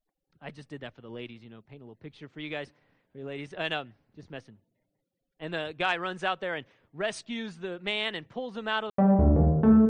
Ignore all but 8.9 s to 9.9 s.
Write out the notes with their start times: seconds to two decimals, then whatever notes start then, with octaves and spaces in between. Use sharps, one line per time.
8.98 G3
9.19 D2
9.36 D#2
9.63 A3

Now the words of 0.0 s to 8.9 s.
I just did that for the ladies, you know, paint a little picture for you guys, for you ladies. And um, just messing. And the guy runs out there and rescues the man and pulls him out of